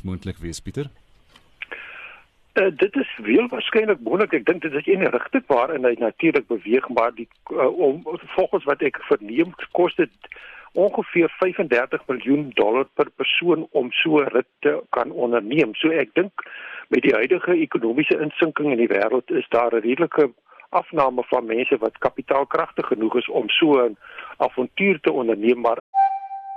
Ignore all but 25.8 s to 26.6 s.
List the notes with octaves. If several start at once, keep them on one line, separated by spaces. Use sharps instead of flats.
G5